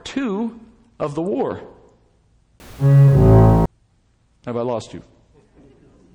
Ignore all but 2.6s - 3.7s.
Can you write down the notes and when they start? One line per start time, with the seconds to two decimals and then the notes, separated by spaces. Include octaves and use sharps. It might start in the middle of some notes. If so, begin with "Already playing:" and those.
2.80 C#3
3.13 A1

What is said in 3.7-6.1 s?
Have I lost you?